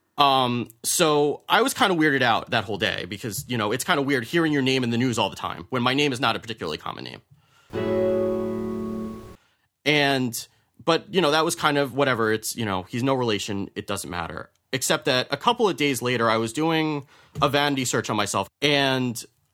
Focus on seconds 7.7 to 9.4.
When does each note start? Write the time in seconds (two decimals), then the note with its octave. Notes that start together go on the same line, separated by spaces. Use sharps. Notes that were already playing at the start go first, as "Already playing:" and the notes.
7.73 A2 F#3 F#4 G#4 C#5 E5